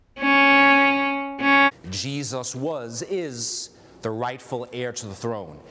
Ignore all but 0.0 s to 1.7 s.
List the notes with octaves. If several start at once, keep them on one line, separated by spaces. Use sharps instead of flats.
C#4
C#4